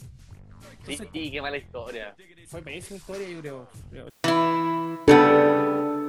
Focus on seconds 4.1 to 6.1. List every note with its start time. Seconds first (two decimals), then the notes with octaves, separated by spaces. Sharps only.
4.24 E3 E4
5.08 C#3 G3 B3 D4 A4